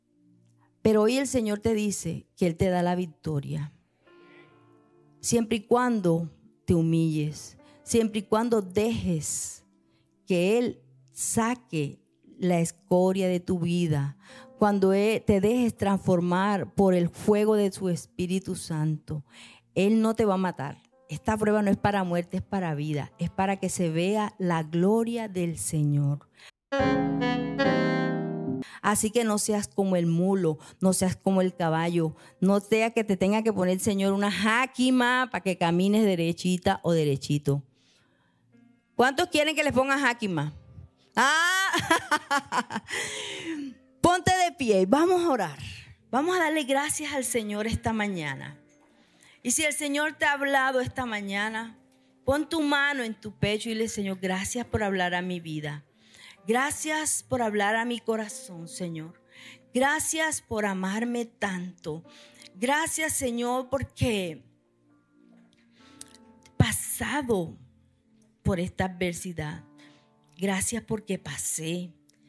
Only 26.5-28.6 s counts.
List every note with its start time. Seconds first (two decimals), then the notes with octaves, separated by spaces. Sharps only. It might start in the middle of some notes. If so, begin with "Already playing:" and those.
26.72 C#4
26.79 C#2 C#3 E3 G#3 C4
27.21 B3
27.59 C#4
27.64 E3 G3 A#3 C4 D#4
28.47 C3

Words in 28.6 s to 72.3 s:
Así que no seas como el mulo, no seas como el caballo, no sea que te tenga que poner el Señor una jáquima para que camines derechita o derechito. ¿Cuántos quieren que les ponga jáquima? Ah, Ponte de pie y vamos a orar. Vamos a darle gracias al Señor esta mañana. Y si el Señor te ha hablado esta mañana, pon tu mano en tu pecho y le Señor, gracias por hablar a mi vida. Gracias por hablar a mi corazón, Señor. Gracias por amarme tanto. Gracias, Señor, porque pasado por esta adversidad. Gracias porque pasé.